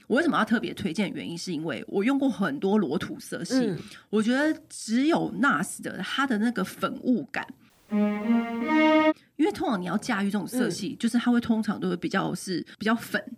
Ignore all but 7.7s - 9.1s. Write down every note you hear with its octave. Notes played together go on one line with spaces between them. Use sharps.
G#3
A#3
D#4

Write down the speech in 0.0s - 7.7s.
我为什么要特别推荐？原因是因为我用过很多裸土色系，嗯、我觉得只有 NARS 的它的那个粉雾感，